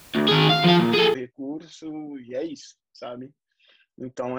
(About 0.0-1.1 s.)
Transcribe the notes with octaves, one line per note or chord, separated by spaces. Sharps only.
D2
D#3 G#4
F5
F3 F5
A#2
G#4 A4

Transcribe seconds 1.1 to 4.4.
recurso e é isso, sabe? Então